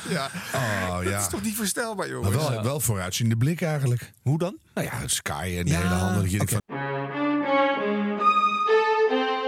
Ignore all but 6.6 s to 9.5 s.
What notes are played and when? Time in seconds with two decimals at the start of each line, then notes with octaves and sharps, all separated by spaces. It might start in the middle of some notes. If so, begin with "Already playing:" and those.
6.71 C#3
7.13 D4
7.44 C#4
7.79 G#3
8.20 D#6
8.68 A4
9.11 C4